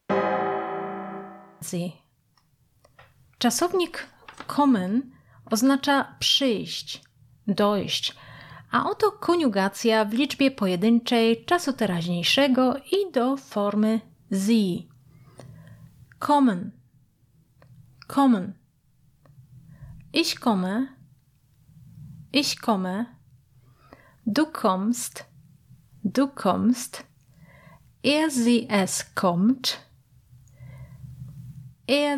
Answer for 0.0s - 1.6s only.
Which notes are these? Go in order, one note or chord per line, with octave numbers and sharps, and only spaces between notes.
A1 G3 C5 D#5 G#5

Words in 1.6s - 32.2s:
Sie? Czasownik kommen oznacza przyjść, dojść, a oto koniugacja w liczbie pojedynczej czasu teraźniejszego i do formy sie. Kommen, kommen. Ich komme, ich komme. Du kommst, du kommst. Er, sie, es kommt. Er,